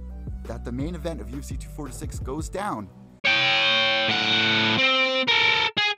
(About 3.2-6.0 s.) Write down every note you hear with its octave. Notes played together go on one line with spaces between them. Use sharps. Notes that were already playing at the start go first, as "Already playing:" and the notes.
C#5 G5
A2 F#5
C4
A4 A#4
G#4